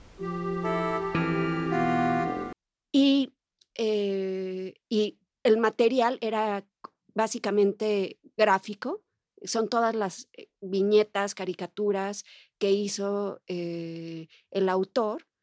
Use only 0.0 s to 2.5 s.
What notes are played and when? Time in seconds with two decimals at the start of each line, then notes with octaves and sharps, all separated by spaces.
0.20 F3 G4
0.64 E4 A4
1.15 F2 E3 F6
1.71 B2 F4 F#4
2.22 F1